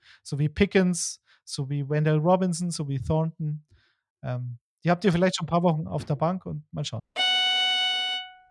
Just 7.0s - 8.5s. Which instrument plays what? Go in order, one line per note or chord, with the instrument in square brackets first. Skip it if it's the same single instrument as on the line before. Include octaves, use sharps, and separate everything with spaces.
[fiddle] F#5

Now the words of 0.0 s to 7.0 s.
So wie Pickens, so wie Wendell Robinson, so wie Thornton. Ähm, die habt ihr vielleicht schon ein paar Wochen auf der Bank und mal schauen.